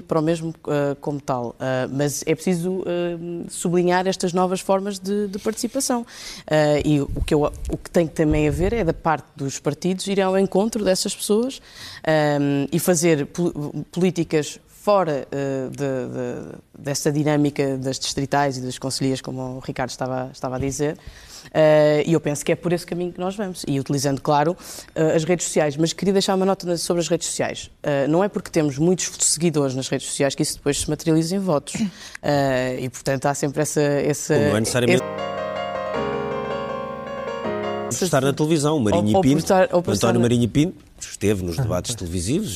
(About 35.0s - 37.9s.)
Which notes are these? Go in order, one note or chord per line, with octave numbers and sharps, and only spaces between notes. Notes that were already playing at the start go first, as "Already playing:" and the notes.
Already playing: G2 D#3 G3 A#4 C5 D#5
C#5 F5
C5 D#5
C#5 F5
C5 D#5
D#5
D#2 C#3 G#3 A#4 C#5
A#4
C5
C5
A#4 C#5
C5
C#5
C5
A#4 C#5
G#2 F3 G#3 C5 D#5
C#5 F5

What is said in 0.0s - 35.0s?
para o mesmo ah, como tal. Mas é preciso sublinhar estas novas formas de, de participação. E o que, eu, o que tem que também haver é da parte dos partidos ir ao encontro dessas pessoas ah, e fazer pol- políticas fora eh, de- de- dessa dinâmica das distritais e das conselheiras, como o Ricardo estava, estava a dizer. Eh, E eu penso que é por esse caminho que nós vamos. E utilizando, claro, eh, as redes sociais. Mas queria deixar uma nota sobre as redes sociais. Não é porque temos muitos seguidores nas redes sociais que isso depois se materializa em votos. E, portanto, há sempre essa... essa Como não é necessariamente